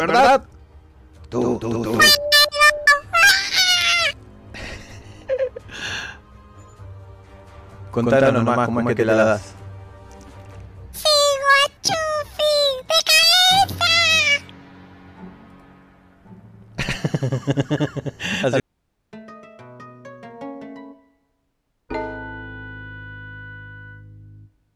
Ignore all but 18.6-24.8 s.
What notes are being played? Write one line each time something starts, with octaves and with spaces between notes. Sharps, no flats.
A3
D#5
E5
B2
D#5
C#5
A#3
C#4
A3
B5
G#1 C4 E4 G#4 A4 B4 D#5 A5